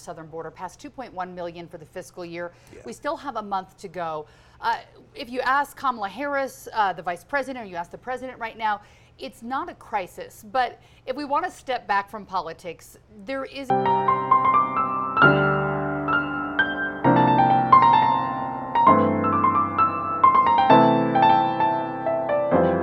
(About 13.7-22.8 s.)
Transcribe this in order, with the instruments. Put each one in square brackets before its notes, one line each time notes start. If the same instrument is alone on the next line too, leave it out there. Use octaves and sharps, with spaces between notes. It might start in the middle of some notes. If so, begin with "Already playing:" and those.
Already playing: [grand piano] C3 G3 C4 G5
A#5
C6
C6
C6
D6
E6
E6
D2 D3 G3 D4 F6
E6
F6
G6
C2 C3 F3 A#3 D4 A#5
A5
A5
G5
G5
C6
A#5
A5
A#5
A#5
G2 E3 A3 C4 C6
E6
D6
C6
D6
E6
C6
C6
A#5
G5
C3 E3 A3 C4 E4 A5
G5
A5
G5
A5
E5
D5
F2 E3 G3 C4 F4 C5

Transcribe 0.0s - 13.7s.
southern border, past 2.1 million for the fiscal year. Yeah. We still have a month to go. Uh, if you ask Kamala Harris, uh, the vice president, or you ask the president right now, it's not a crisis, but if we want to step back from politics, there is